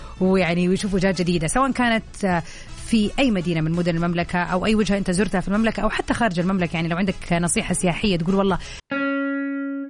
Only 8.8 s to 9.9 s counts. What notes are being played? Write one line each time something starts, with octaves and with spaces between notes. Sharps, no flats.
C#4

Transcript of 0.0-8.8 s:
ويعني ويشوف وجهات جديدة سواء كانت في أي مدينة من مدن المملكة أو أي وجهة أنت زرتها في المملكة أو حتى خارج المملكة؟ يعني لو عندك نصيحة سياحية تقول والله